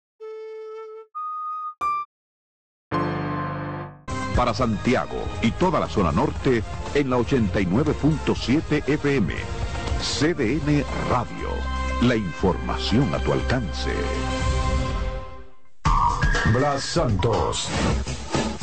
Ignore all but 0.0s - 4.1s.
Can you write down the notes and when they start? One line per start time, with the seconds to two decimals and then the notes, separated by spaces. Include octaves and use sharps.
0.20 A4
1.15 D#6
1.81 D6
2.91 G1 D3 F3 C6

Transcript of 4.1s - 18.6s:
Para Santiago y toda la zona norte en la 89.7 FM. CDN Radio. La información a tu alcance. Blas Santos.